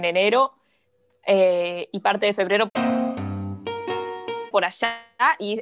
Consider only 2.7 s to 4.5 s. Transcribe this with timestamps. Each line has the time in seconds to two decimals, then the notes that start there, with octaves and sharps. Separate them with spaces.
2.75 A#3 C4 C5 D#5 E5 F#5
3.17 G2
3.67 A#4
3.88 F#4 A#4
4.28 A#4